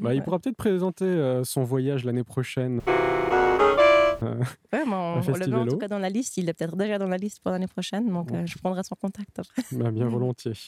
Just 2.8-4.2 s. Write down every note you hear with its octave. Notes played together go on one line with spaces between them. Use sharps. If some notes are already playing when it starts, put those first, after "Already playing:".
G#2 C3 E3 F4 F#4
F2 A#2 G#3 F#4
D#3 A3 C#4 G#4
E4 F4 D5